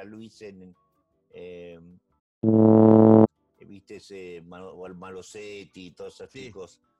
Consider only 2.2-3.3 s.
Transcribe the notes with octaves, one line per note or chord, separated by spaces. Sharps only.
A2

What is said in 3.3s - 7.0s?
Viste ese el Malosetti y todos esos Sí, chicos